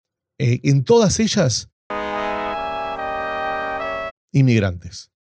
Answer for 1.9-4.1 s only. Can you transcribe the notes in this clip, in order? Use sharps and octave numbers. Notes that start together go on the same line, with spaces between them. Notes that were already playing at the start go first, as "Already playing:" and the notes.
Already playing: G#3 B3 D#4
E5 G#5
G3 A#3 C#4 G4
D#5 G5
C#5 E5